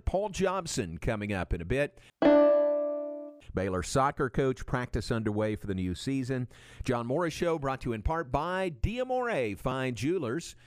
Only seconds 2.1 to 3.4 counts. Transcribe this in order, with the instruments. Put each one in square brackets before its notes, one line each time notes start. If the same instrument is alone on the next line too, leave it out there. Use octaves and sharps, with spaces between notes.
[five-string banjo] D4 E4